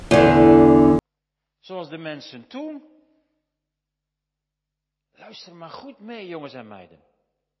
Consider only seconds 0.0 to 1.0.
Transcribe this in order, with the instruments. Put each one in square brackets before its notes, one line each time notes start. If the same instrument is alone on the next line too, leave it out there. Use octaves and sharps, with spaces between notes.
[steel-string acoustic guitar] E2 D3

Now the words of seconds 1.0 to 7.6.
Zoals de mensen toen. Luister maar goed mee, jongens en meiden.